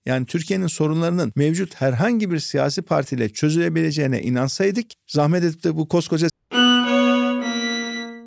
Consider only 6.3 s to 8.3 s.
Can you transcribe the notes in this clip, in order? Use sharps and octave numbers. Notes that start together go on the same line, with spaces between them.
B3 F#6
B3 C#5
A#3 B6